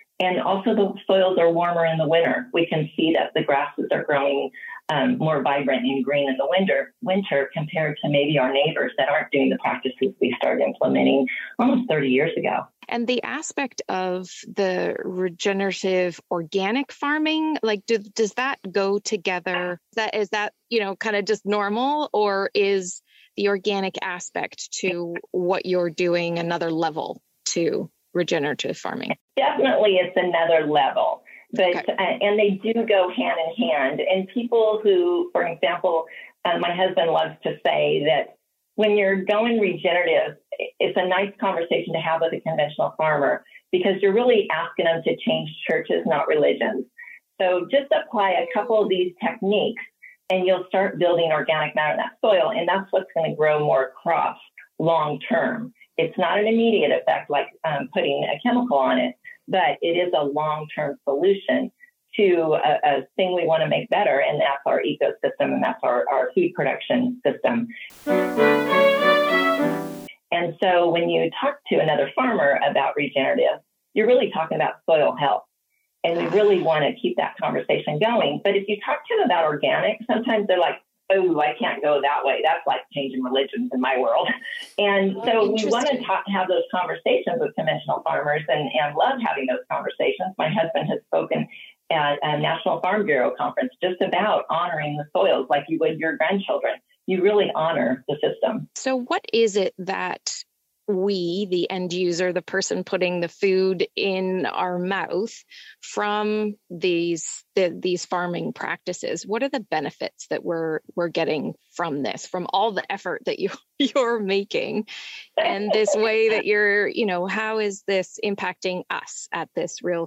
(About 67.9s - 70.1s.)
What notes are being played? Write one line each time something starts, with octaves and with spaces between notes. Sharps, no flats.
F#3 B3 D4
D3 A3 D4 B4
F#3 A3 D4 C#5
F#3 B3 D4 D5
F#3 C#4 E5
E3 G3 B3 D4